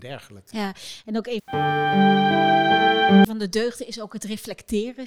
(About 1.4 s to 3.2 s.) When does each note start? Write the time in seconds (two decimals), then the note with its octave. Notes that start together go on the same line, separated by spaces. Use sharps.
1.53 D3 G5
1.92 G3
2.31 E4
2.71 A3
3.09 G3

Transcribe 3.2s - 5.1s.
van de deugden is ook het reflecteren,